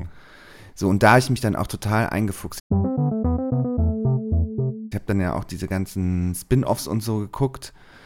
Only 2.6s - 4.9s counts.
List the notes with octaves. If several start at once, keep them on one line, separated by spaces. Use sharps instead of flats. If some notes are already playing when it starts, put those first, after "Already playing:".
F#2 G3
C4
D3 B3
A3
E2 B3
C4
C3 B3
B3
E2 A3
C3
E2
C3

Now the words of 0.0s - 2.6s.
Hm. So, und da habe ich mich dann auch total eingefuchst.